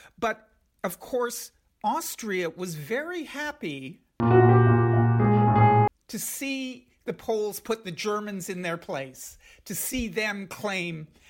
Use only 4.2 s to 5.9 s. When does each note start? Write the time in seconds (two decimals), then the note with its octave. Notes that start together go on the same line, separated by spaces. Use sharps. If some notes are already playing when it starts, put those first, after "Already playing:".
Already playing: A#2
4.31 F#4
4.40 A#2
4.49 G4
4.67 A#2
4.94 A#2
5.19 G#3 G#4
5.37 G#4
5.47 A2
5.56 G#4